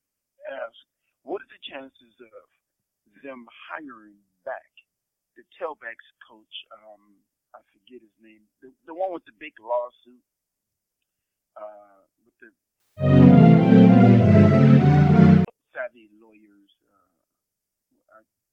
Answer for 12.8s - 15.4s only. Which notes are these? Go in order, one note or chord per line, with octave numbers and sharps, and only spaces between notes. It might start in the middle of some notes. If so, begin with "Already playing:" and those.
F#2 C#3 F#3 B3 D#5
C3 E3 A3 F5
A#2 F#3 A3 C4 G5
A#2 G3 B3 F5
G2 D3 F3 G#3 E5
C#3 F#3 A3 C4
F2 D3 G3 F#5
F#2 D#3 F#3 A3 F5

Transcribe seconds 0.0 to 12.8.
ask, what are the chances of them hiring back the tailbacks coach? Um, I forget his name, the, the one with the big lawsuit uh, with the